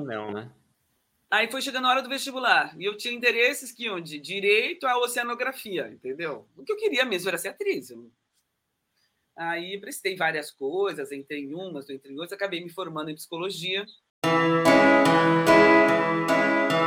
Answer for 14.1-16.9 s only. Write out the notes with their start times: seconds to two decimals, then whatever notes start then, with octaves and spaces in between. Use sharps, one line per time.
14.24 E3
14.65 G#3 C#4 E4
15.05 E3
15.47 G#3 C#4 E4
15.88 E3
16.28 G#3 C#4 E4
16.70 E3